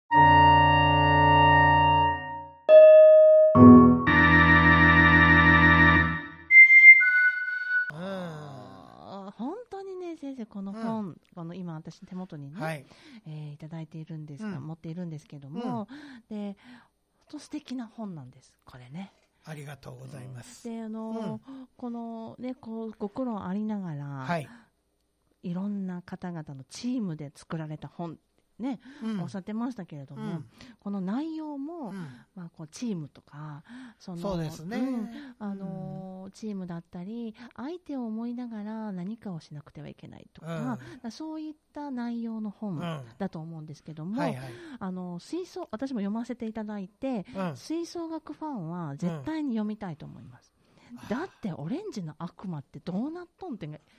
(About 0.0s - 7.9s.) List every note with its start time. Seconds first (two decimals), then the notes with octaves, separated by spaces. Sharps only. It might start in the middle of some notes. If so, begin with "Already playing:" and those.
0.12 F2 D3 D4 C#5 A#5
2.69 D#5
3.55 E2 B2 C#6
4.07 E2 D4 A#5
6.51 C7
7.01 F#6
7.46 F#6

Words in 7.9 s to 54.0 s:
うん本当にね、先生、この本、この今私手元にね、はい。えーいただいているんですが、うん持っているんですけども、で、本当素敵な本なんです、これね。ありがとうございます。で、あの、このね、こう、ご苦労ありながら、はい。いろんな方々のチームで作られた本、ね、うん。おっしゃってましたけれども、うん。この内容も、うん。まあ、こうチームとか、そのそうですね。んあのーチームだったり、相手を思いながら何かをしなくてはいけないとか、そういった内容の本うん。だと思うんですけども。あの吹奏私も読ませていただいて、うん。吹奏楽ファンは絶対に読みたいと思います。だって、オレンジの悪魔ってどうなっとんって、